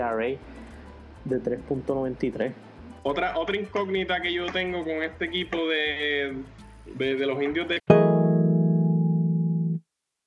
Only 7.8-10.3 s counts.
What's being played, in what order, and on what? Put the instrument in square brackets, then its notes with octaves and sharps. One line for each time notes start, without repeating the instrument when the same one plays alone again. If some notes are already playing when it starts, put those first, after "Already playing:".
[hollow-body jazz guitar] E3 F#3 A3 G#4 A#4 D#5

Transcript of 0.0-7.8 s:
ERA de 3.93. Otra, otra incógnita que yo tengo con este equipo de, de, los indios de